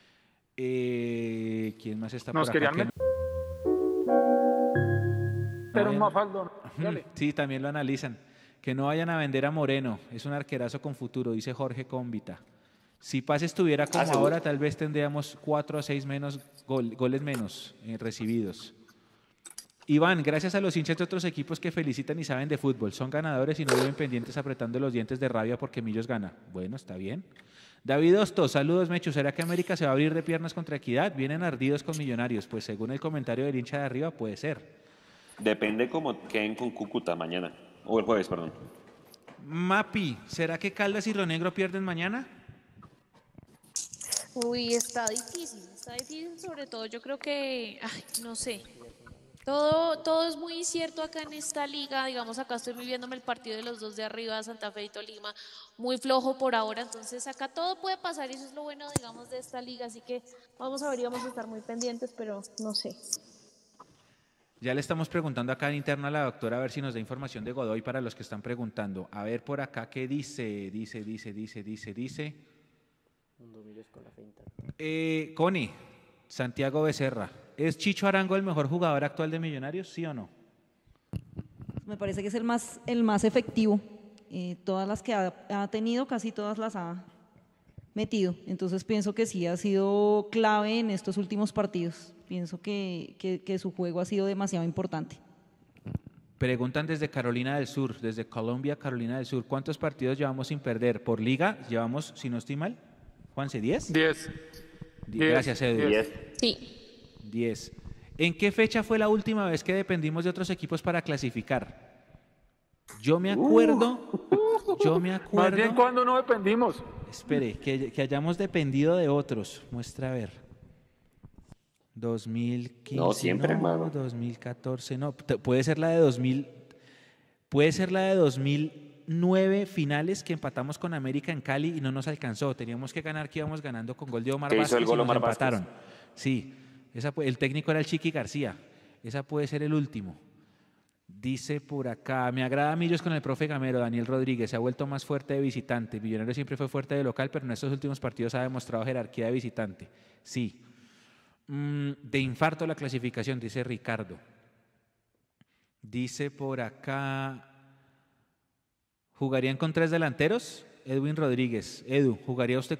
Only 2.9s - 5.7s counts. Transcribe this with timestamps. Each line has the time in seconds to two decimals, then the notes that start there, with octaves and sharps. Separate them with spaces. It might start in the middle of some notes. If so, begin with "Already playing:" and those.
2.96 E2 C5
3.65 D#4 F#4 A4
4.06 B3 D#4 B4 C#5 F5 G5
4.75 G#2 C#3 F4 G#6